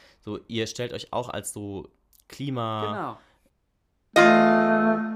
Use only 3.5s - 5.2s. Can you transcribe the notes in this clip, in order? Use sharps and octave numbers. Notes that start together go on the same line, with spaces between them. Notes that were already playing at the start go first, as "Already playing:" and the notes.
E2 A3 F4 D#5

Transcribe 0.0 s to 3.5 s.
So, ihr stellt euch auch als so Klima, Genau.